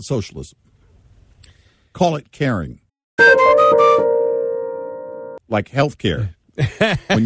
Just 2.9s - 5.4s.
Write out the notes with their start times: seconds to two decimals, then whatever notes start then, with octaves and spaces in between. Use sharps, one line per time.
3.19 A#4 G6
3.27 C5
3.34 A#4
3.38 C6
3.45 D5
3.58 D#6
3.72 A#4
3.79 D6
3.98 A#4